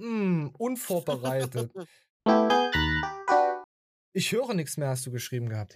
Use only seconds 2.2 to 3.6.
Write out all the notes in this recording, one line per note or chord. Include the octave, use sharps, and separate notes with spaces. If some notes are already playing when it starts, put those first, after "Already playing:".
A3 B3 E4 G4
B3 G#4 G#5 G6
D#2 A#5 B5 F#6 A6
G4
D4 F#4 G4 B4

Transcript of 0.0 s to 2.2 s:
Mm, unvorbereitet.